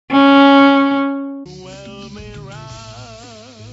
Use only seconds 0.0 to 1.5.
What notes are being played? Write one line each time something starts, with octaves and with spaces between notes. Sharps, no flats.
C#4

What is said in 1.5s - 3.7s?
veľmi rád.